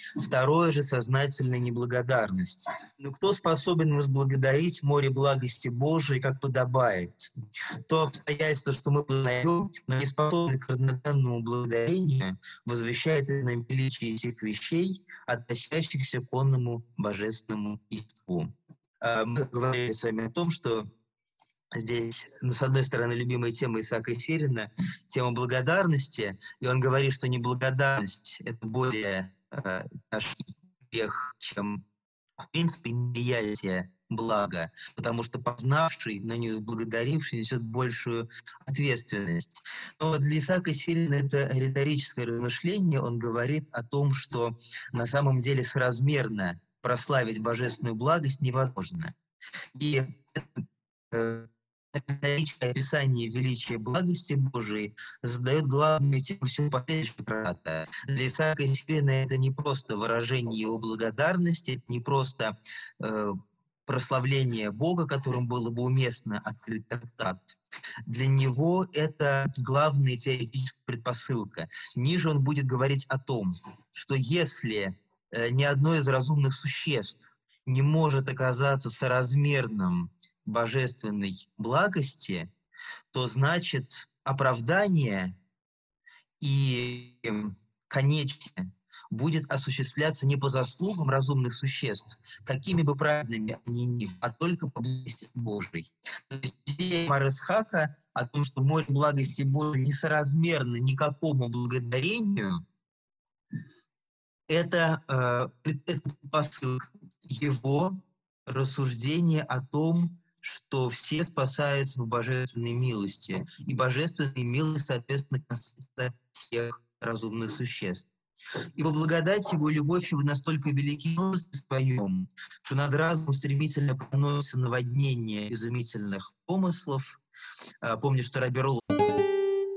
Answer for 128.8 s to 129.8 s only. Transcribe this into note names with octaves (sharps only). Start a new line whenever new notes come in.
D4
G#4
D4
G4